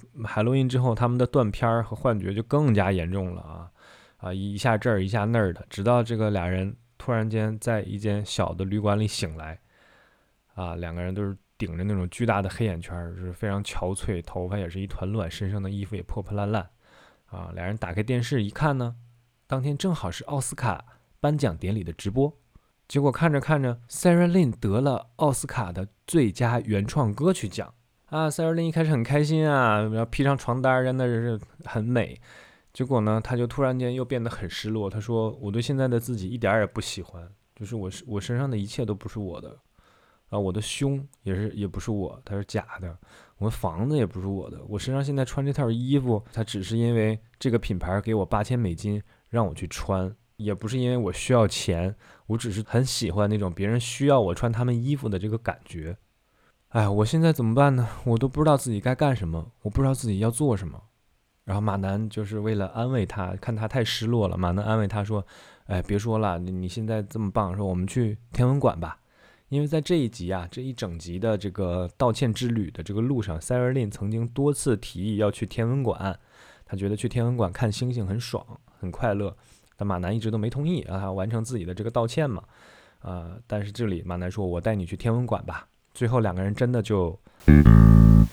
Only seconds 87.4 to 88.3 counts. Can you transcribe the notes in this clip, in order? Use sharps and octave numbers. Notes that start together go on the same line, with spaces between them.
D2
A1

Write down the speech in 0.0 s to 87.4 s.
海洛因之后，他们的断片儿和幻觉就更加严重了啊啊！一下这儿一下那儿的，直到这个俩人突然间在一间小的旅馆里醒来啊，两个人都是顶着那种巨大的黑眼圈，就是非常憔悴，头发也是一团乱，身上的衣服也破破烂烂。啊，俩人打开电视一看呢，当天正好是奥斯卡颁奖典礼的直播。结果看着看着，Sara Lynn 得了奥斯卡的最佳原创歌曲奖 啊！Sara Lynn 一开始很开心啊，然后披上床单，真的是很美。结果呢，他就突然间又变得很失落。他说：“我对现在的自己一点也不喜欢，就是我是我身上的一切都不是我的啊，我的胸也是也不是我，它是假的。我的房子也不是我的，我身上现在穿这套衣服，它只是因为这个品牌给我八千美金让我去穿，也不是因为我需要钱，我只是很喜欢那种别人需要我穿他们衣服的这个感觉。哎，我现在怎么办呢？我都不知道自己该干什么，我不知道自己要做什么。”然后马南就是为了安慰他，看他太失落了。马南安慰他说：“哎，别说了，你你现在这么棒，说我们去天文馆吧。因为在这一集啊，这一整集的这个道歉之旅的这个路上，Sarah Lynn 曾经多次提议要去天文馆，他觉得去天文馆看星星很爽，很快乐。马南一直都没同意，让他完成自己的这个道歉嘛。啊，但是这里马南说：我带你去天文馆吧。最后两个人真的就。